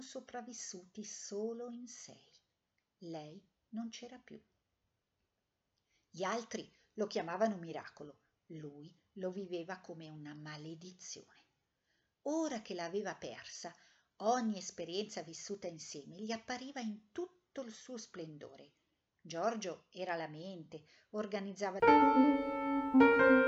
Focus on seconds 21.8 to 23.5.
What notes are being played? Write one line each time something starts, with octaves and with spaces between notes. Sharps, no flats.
A#4
D4 A4
C#4
C4
D4
C#4
C4
C#4 A#4
C#4 C5
C4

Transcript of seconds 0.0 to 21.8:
sopravvissuti solo in sei. Lei non c'era più. Gli altri lo chiamavano miracolo, lui lo viveva come una maledizione. Ora che l'aveva persa, Ogni esperienza vissuta insieme gli appariva in tutto il suo splendore. Giorgio era la mente, organizzava